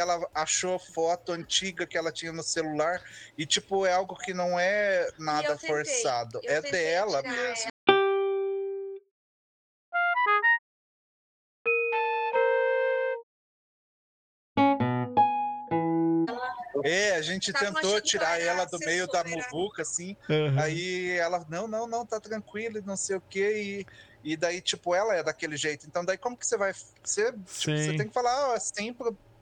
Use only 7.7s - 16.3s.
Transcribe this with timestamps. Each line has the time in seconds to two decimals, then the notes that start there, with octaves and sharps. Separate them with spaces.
7.89 G4
9.94 F5
10.15 B5
10.26 G#4
10.43 A#5
11.66 A#4 D#7
11.92 A5
12.33 A#4 C5 A#5
14.57 C#4
14.80 B2
15.17 G#5
15.71 E3